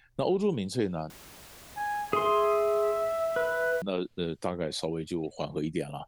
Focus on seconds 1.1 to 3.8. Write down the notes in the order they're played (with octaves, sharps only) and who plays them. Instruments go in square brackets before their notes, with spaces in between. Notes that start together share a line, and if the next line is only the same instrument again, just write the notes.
[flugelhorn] G#5
[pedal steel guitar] G#4 C6 [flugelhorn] E5
[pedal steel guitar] B4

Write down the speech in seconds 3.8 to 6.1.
那呃，大概稍微就缓和一点了。